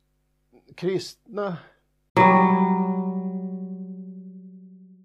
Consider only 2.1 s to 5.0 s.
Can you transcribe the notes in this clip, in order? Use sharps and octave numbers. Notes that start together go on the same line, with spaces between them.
F#3 G3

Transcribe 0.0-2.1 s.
kristna